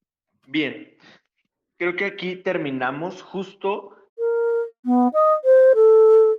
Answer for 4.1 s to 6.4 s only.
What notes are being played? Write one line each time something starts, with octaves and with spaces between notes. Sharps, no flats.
A#4
B3
D#5
C5
A4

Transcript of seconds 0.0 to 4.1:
bien. Creo que aquí terminamos justo